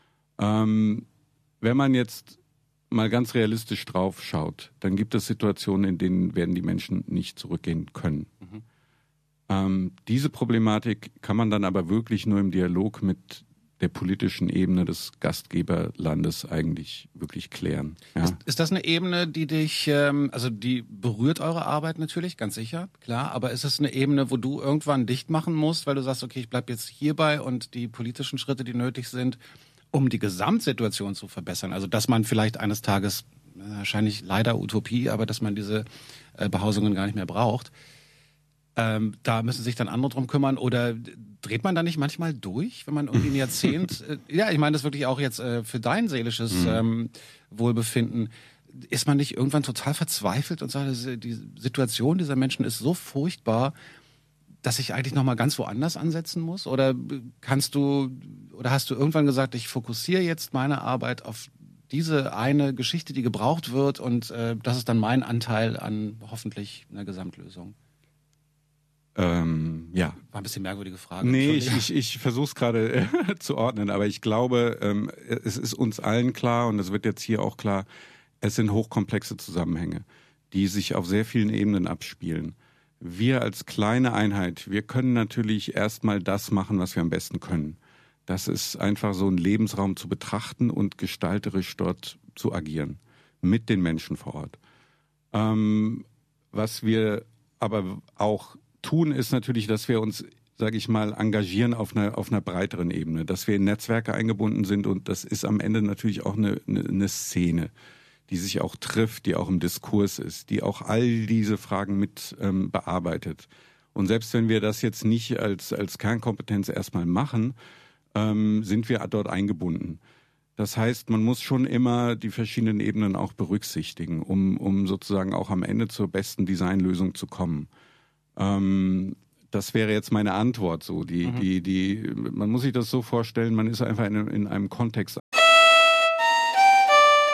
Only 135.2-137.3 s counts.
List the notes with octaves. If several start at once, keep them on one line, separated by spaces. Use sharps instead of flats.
E5
A#5
G5
D5